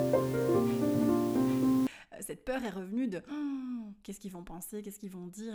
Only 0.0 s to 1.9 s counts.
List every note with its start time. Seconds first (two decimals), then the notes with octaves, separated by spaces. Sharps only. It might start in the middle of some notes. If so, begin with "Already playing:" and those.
Already playing: C3 F4 D5
0.13 C3 C5
0.34 A#4
0.48 F4
0.54 A#2 G4
0.81 D4
0.95 A#2
1.01 D4
1.08 F4
1.35 C3 C4
1.63 C4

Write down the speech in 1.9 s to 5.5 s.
euh, Cette peur est revenue de oh, qu'est-ce qu'ils vont penser, qu'est-ce qu'ils vont dire,